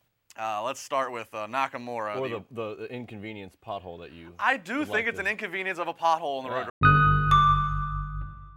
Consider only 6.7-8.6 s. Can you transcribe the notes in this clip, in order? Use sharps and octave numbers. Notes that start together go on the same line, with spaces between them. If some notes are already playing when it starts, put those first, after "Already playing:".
G1 D#6 F#6
D6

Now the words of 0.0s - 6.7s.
Uh, let's start with uh, Nakamura. Or the- the, the inconvenience pothole that you. I do think like it's to- an inconvenience of a pothole on the road to